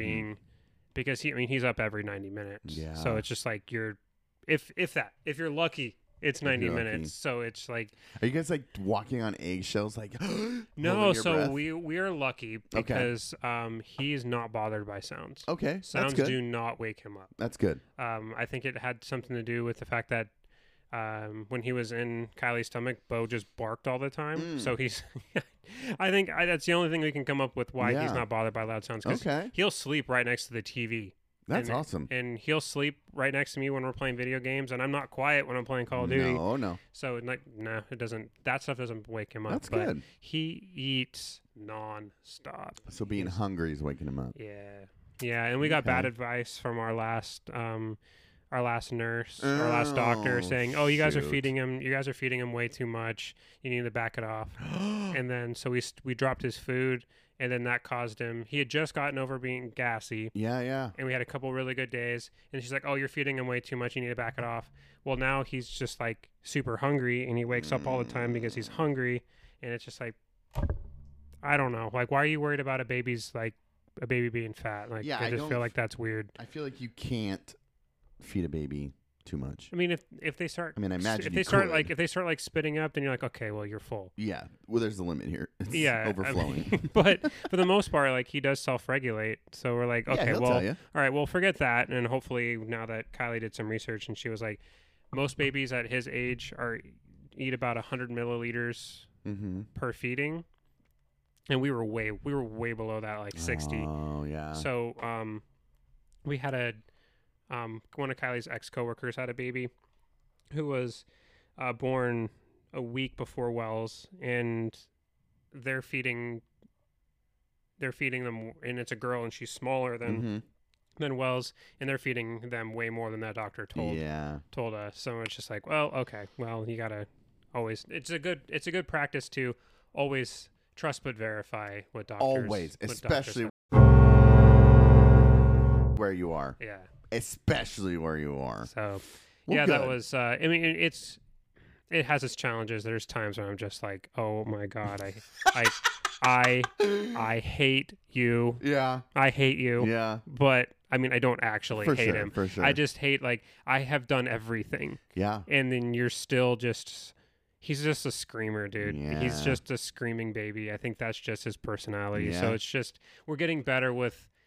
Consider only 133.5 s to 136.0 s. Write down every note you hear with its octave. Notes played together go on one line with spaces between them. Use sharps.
C2 A2